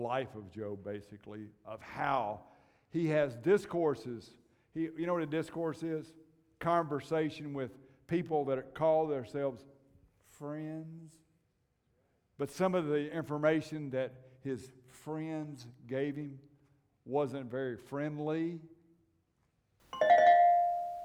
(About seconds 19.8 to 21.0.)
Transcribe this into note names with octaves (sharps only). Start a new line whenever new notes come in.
C6
D#5
F5
D#5
F5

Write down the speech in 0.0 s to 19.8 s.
life of Job, basically, of how he has discourses. He, you know what a discourse is? Conversation with people that call themselves friends. But some of the information that his friends gave him wasn't very friendly.